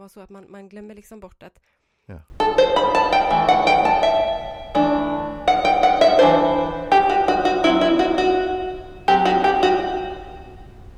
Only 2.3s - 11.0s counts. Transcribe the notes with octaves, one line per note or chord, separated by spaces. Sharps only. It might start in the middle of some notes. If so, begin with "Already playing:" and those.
A4
C5
B5
A5
G5
E3 A3
F#5
G5
A5
E5
E3 A3 D4
F#5
G5
F#5
E5
E3 A3 D4 C5
G4
F#4
F#4
F#4
F#3 C4 E4
E4
F#4
F#4
F#3 C4 G4
F#4
G4
F#4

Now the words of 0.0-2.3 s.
vara så att man, man glömmer liksom bort att Ja.